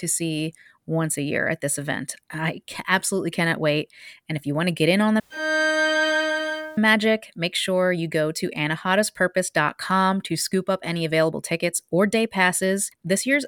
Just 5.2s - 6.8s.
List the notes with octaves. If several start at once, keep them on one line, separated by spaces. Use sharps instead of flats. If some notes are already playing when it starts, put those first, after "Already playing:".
D#4 G6